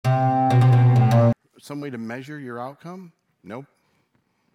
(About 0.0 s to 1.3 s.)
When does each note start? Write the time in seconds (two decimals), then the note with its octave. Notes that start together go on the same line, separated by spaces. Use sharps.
0.05 C3
0.50 B2
0.61 C3
0.72 B2
0.96 A2
1.11 A#2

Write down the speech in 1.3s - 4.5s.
some way to measure your outcome? Nope.